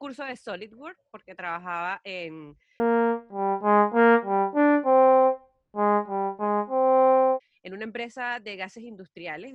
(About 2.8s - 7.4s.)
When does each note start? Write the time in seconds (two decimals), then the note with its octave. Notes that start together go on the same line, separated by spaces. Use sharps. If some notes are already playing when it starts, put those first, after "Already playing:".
Already playing: A#3
3.33 G3
3.63 G#3
3.94 A#3
4.25 G3
4.55 D4
4.86 C4
5.77 G#3
6.08 G3
6.39 G#3
6.70 C4